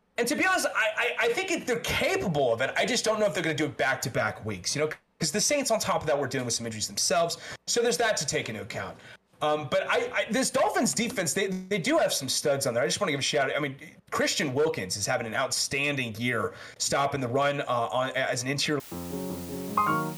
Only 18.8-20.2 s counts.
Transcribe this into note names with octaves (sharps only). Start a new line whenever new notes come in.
F2
C#3 F#3
F2
C#3 F#3
G#2
C6 D#6
D#3 F#3 A#3 C#6 F6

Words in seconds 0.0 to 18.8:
And to be honest, I, I, I think they're capable of it. I just don't know if they're going to do it back to back weeks. You know, because the Saints on top of that were dealing with some injuries themselves. So there's that to take into account. Um, but I, I, this Dolphins defense, they, they do have some studs on there. I just want to give a shout out. I mean, Christian Wilkins is having an outstanding year stopping the run uh, on as an interior